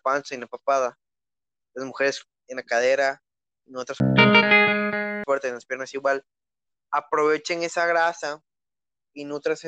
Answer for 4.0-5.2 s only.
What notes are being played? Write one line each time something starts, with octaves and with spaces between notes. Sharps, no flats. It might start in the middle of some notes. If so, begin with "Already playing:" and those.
Already playing: C2
G#3 A#4
A#4
G#3
G#4
G#3
G#3